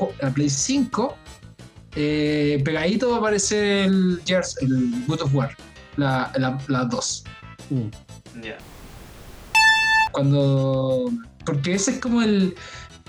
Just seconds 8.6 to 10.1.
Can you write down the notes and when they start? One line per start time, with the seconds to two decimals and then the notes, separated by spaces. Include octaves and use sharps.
9.55 A5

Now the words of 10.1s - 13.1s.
cuando porque ese es como el